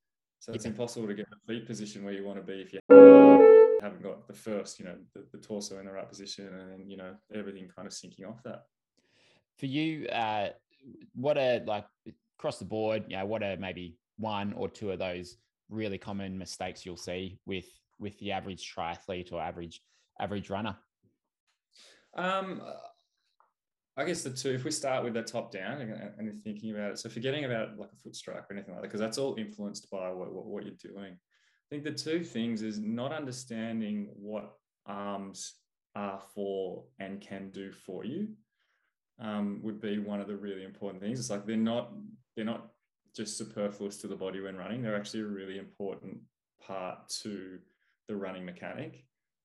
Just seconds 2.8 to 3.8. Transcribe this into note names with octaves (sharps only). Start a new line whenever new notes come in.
D#2 G#3 C#4 B4
A4